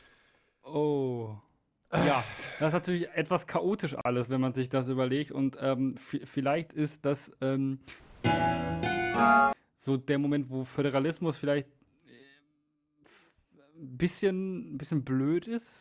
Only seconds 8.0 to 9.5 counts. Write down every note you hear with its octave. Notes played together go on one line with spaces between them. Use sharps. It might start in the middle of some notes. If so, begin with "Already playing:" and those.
E2 E3 C#4
F4 F#5
A3 A#3 G#4 C#5 F5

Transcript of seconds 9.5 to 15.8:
so der Moment, wo Föderalismus vielleicht ein äh, bisschen, bisschen blöd ist.